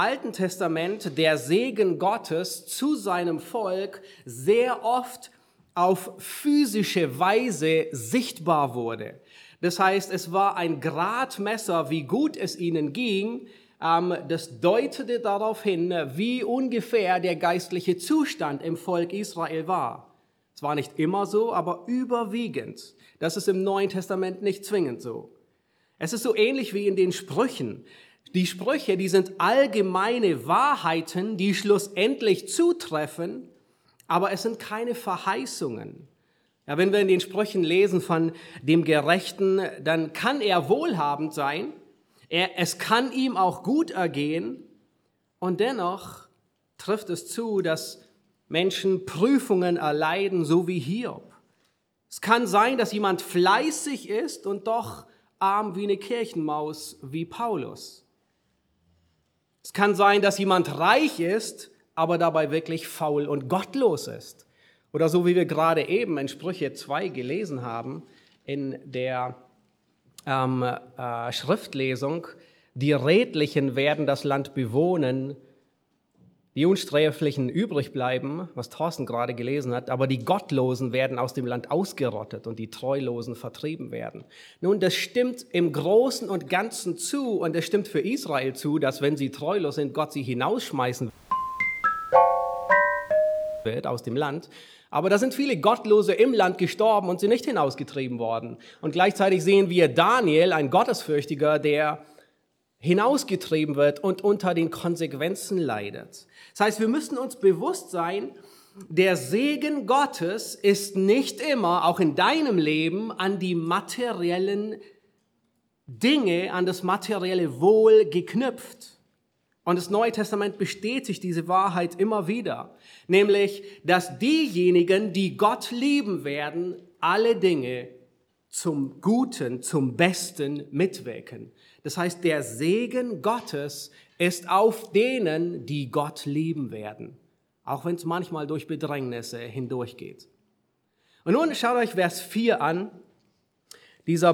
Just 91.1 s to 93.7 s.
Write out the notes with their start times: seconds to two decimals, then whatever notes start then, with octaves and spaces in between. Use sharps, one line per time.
91.31 C6
91.60 C7
91.84 E6 G#6
92.12 C5 C#5 F5 G5 A5 C#6
92.69 D5 B5 C6 G6 A#6 B6
93.11 D#5